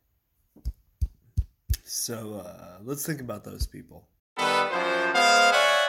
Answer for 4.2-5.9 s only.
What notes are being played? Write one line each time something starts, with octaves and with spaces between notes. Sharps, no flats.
D#3 G3 B3 A4 B4
F#2 F3 C5
G#3 B3 C5 F5
C#5 D5 E5 F#5 G#5